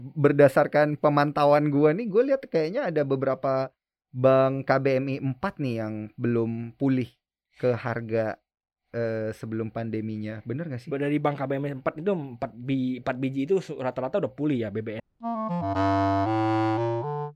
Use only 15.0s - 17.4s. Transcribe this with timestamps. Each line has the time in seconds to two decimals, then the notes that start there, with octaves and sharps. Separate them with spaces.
15.23 A#3
15.36 A3
15.49 F3
15.62 G2
15.75 G2
16.26 A2
16.78 A#2
17.03 D3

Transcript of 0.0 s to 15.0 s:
berdasarkan pemantauan gua nih, gue lihat kayaknya ada beberapa bank KBMI 4 nih yang belum pulih ke harga eh, sebelum pandeminya. Bener gak sih? Dari Bank KBM 4 itu 4 bi 4 biji itu rata-rata udah pulih ya BBNI,